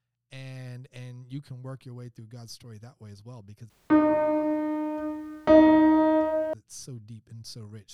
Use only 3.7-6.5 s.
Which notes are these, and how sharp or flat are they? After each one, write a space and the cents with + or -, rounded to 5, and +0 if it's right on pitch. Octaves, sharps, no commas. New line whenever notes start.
D#4 -35
D#4 +10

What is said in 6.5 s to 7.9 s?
it's so deep and so rich.